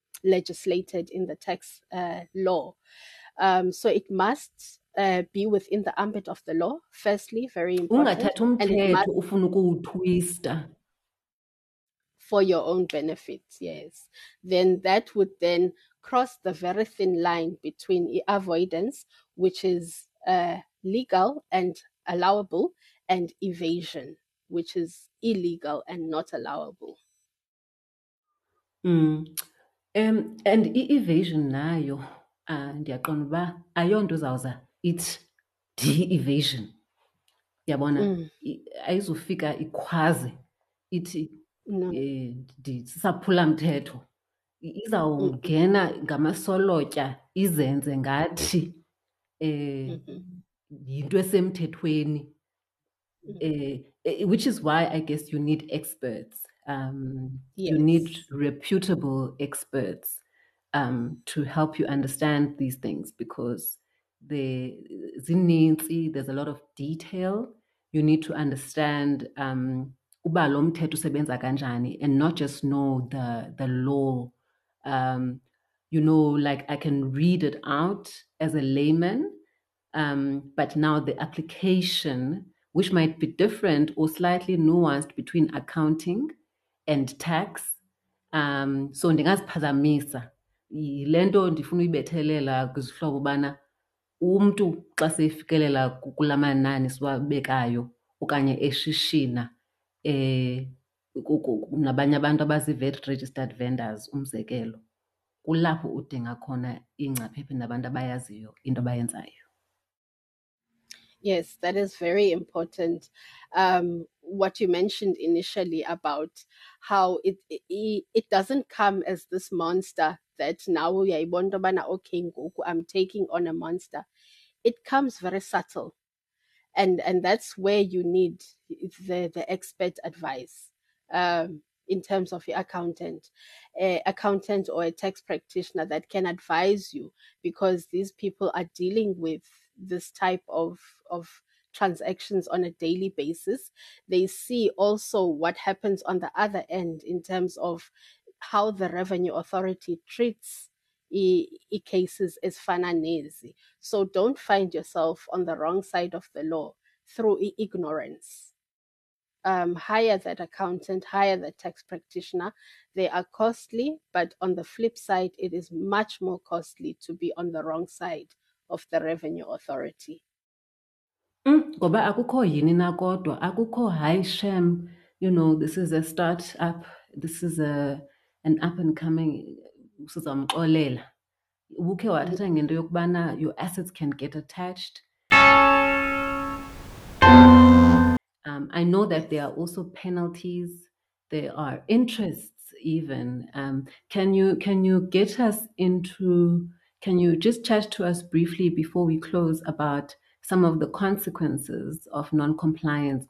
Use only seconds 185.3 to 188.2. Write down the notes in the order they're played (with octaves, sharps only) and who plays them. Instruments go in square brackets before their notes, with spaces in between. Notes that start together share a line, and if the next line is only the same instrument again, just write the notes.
[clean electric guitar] C#4 A4
[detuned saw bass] F2 [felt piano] B3 A5 [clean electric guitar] C5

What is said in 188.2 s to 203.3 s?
um, i know that there are also penalties there are interests even. Um, can you can you get us into? Can you just chat to us briefly before we close about some of the consequences of non-compliance?